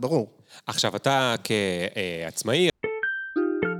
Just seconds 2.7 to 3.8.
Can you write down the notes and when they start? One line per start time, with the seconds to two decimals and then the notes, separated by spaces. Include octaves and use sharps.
2.84 A4
3.03 G6
3.36 D#4 F4 G4
3.63 F3 A4 F6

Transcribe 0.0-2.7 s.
ברור. עכשיו, אתה כעצמאי,